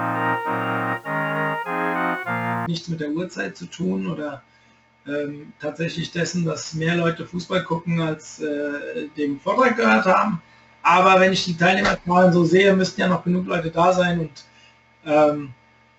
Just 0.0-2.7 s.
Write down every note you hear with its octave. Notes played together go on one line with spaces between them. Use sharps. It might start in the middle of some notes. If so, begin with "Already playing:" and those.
Already playing: A#2 F3 C4 D#4
A#4 A#5
A#2 F#3 C4 D#4
D#3 G#3 C#4 A#4 A#5
A#4 A#5
F3 C4 D#4 G#4 G#5
F#4 F#5
A#2 F3 A#3 F4 F5